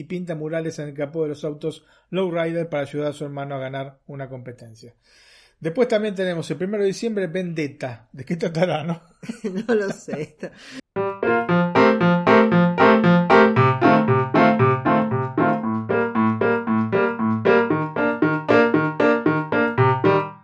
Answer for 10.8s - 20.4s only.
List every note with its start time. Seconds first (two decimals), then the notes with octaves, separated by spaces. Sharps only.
10.96 G3
11.23 A#3 F4
11.49 F3
11.75 A3 C4 G4 A#4
12.01 F3
12.27 A3 C4 G4 A#4
12.52 F3
12.78 A3 C4 G4 A#4
13.04 F3
13.30 A3 C4 G4 A#4
13.56 C3
13.81 D#3 A3 C4 F4
14.08 C3
14.34 D#3 A3 C4 F4
14.59 C3
14.85 D#3 A3 C4 F4
15.11 C3
15.38 D#3 A3 C4 F4
15.63 A2
15.89 G3 A#3
16.15 A2
16.41 G3 A#3
16.67 A2
16.92 G3 A#3
17.19 A2
17.45 G3 A#3
17.70 D#3
17.96 A#3 D4
18.22 D#3
18.49 A#3 D4
18.74 D#3
19.00 A#3 D4
19.26 D#3
19.52 A#3 D4
19.78 C3
20.04 D#3 G3